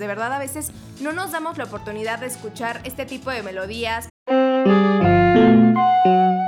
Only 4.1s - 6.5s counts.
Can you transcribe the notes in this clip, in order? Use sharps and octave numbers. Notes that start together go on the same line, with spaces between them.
C4
G3 G#4 D5
G1 F3 F4
B2 A3
F#5 C6
F#3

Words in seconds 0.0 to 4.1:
De verdad a veces no nos damos la oportunidad de escuchar este tipo de melodías